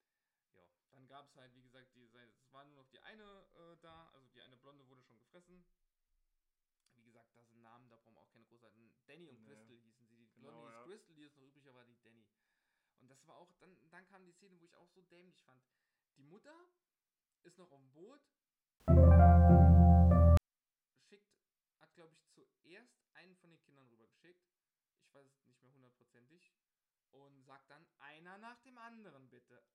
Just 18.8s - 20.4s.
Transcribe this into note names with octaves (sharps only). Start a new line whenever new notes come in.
E2 C3 F3 E5
C5
D5
G5
F5
E2 C3 F3 F5
E2 B2 D5